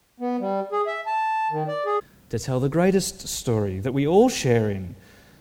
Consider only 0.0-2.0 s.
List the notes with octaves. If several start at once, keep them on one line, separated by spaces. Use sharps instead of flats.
B3
G3
G#4
E5
A5
D#3
D5
G#4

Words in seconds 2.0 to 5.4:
to tell the greatest story that we all share in.